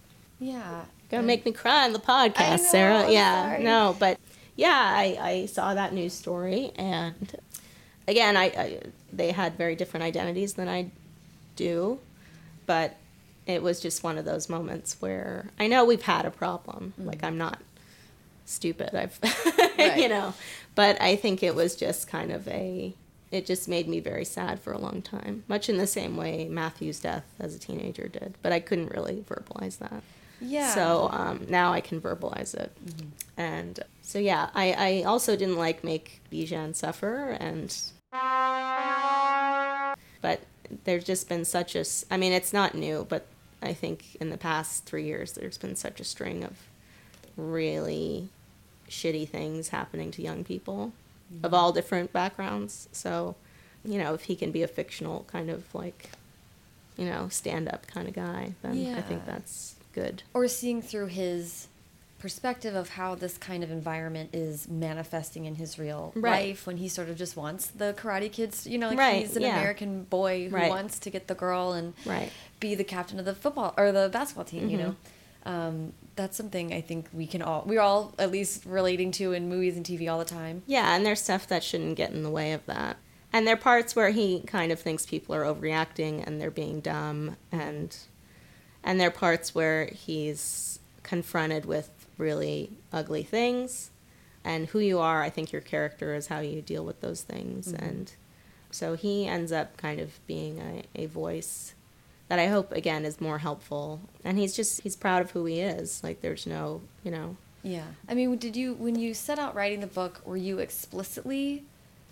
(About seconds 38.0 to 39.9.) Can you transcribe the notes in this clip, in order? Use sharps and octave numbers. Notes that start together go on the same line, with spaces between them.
C4
C#4
C#4